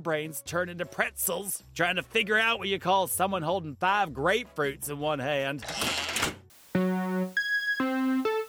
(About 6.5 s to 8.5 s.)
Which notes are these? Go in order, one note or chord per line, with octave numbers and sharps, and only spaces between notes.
F#3
G#6
C4
A4